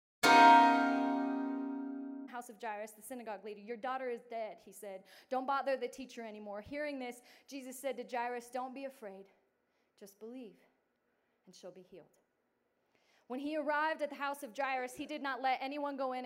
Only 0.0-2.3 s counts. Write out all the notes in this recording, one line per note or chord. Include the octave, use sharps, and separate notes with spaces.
B3 C#4 D#4 F4 G4 A#4